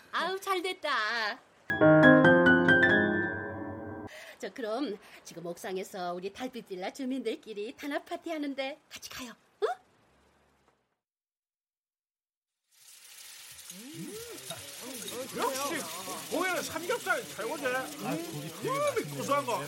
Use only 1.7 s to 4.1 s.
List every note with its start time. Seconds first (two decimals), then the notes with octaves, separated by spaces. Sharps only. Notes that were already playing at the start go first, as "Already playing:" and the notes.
Already playing: G#6
1.81 D#3
2.03 C4 G#6
2.24 F3 G6
2.46 C4 F#6
2.68 F3 G6
2.83 A6
2.89 G#3 G#6